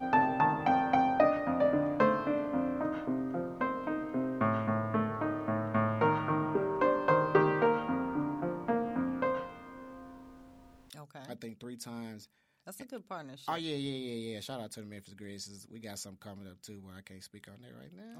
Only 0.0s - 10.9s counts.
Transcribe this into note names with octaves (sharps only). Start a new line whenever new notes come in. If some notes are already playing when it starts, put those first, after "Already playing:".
Already playing: F2 G5
C3 A5
D#3 A5
F2 G5
F2 G5
D4 D#5
F2
D5
D3
A3 C5
D4
F2
D#4
C3
F3
C4 C5
D#4
C3
A2
A2
A3
D#4
A2
A2
D#3 A#4
D#3
G3
D4 C5
D#3 C5
D#3 G4
A#3 A#4
F2
D3
F3
A#3
F2
C5